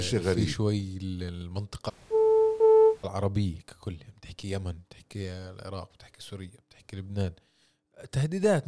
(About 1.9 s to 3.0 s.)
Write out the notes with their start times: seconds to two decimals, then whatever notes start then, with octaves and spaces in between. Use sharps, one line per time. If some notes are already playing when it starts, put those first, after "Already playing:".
2.12 A4
2.60 A4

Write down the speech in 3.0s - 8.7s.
العربية ككل بتحكي يمن بتحكي العراق بتحكي سوريا بتحكي لبنان. تهديدات